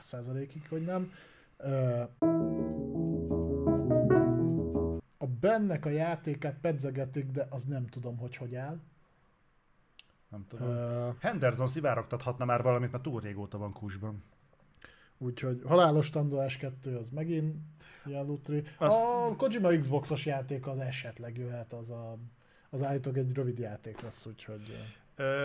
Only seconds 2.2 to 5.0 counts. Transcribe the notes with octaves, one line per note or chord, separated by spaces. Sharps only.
E3 E4
D#2
D#2
C#3
E3
E2
E2
C#3
C#2 E4
B2
D#4
C#2
F#4
E4
B2
E3
E2
E2